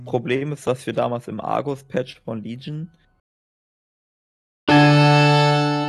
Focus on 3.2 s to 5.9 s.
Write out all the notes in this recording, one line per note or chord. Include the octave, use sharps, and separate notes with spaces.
D3 D4 A4 F#5 G#5